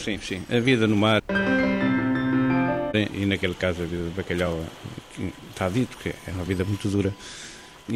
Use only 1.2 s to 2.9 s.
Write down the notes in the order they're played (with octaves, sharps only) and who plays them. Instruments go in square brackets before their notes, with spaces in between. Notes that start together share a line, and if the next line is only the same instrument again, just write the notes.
[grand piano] G3
G6
C4
C7
G3
C3 A6
C3
C3 A6
C3
F3 D7
D4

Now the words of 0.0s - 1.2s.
sim, sim. A vida no mar,